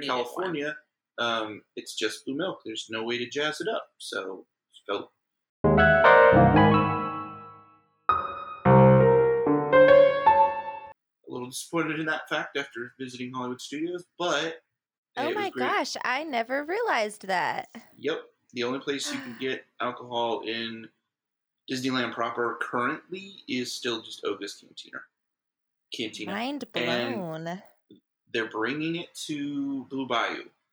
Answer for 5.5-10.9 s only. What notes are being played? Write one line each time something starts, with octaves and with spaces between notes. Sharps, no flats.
D#2 G#3
E5 F#5 E6 F#6 G#6
A#4 C5 D5 D#5 F#5 C6
C2 G2 D#3 E3 A#3
G#2 D#3 G#5 B5
C#6 E6
D#6
C2
A#4
D3
C5
C#5
A5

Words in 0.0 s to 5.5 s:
California, um, it's just blue milk. There's no way to jazz it up. So felt